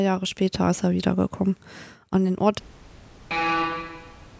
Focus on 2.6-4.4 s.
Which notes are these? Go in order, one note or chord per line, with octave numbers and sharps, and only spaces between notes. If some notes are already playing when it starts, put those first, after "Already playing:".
E3